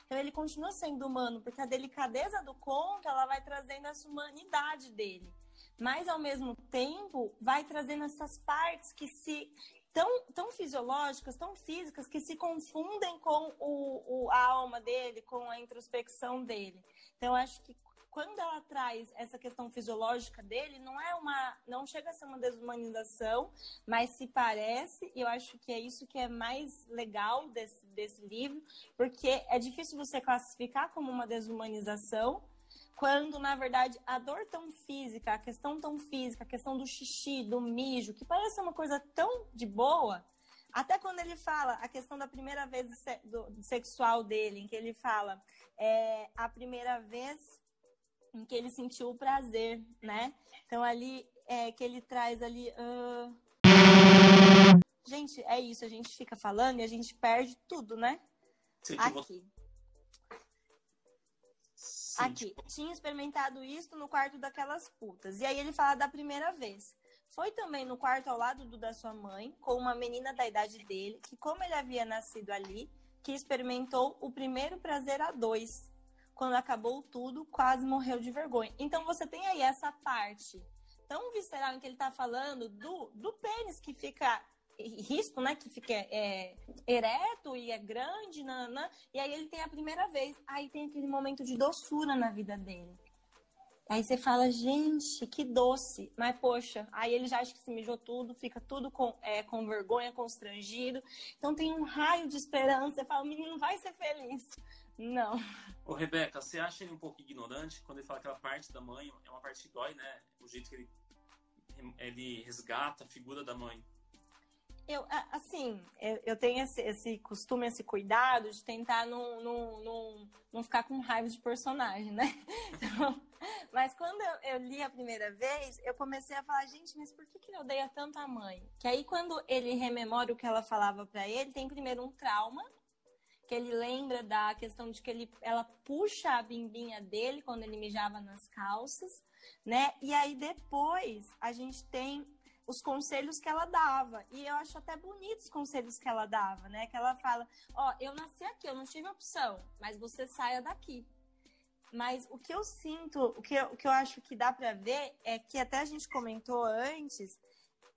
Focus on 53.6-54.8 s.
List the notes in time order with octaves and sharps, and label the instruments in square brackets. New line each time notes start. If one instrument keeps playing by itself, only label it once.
[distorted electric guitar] F#3 G3